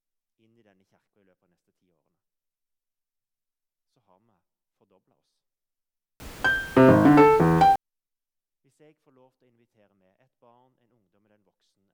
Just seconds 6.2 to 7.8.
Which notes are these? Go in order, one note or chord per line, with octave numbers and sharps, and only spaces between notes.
G6
C3
G#1
D3
A4
E2
G5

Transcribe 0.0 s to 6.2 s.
inn i denne kirka i løpet av de neste ti årene. Så har vi fordobla oss.